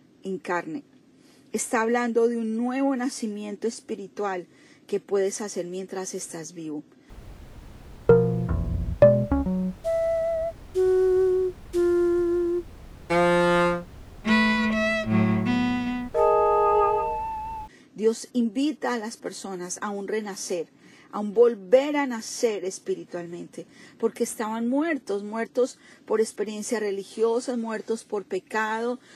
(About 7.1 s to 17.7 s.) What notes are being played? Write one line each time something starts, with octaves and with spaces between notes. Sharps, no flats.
B2 F3 A#4
F1 A#1 E2
B2 G#3 D5
C#2 C#4
F#3
E5
F#4
F4
F3
A3 B4
E5
A2 F#3
B3
G#4 A#4 D#5 A5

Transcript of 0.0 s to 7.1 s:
en carne. Está hablando de un nuevo nacimiento espiritual que puedes hacer mientras estás vivo.